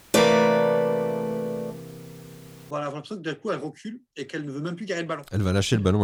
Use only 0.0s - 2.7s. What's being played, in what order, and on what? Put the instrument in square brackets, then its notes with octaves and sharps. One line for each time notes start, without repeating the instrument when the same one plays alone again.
[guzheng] C3 E3 A#3 [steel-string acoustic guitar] A3 B4 D5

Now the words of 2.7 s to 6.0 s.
va avoir l'impression que d'un coup, elle recule et qu'elle ne veut même plus garder le ballon. Elle va lâcher le ballon,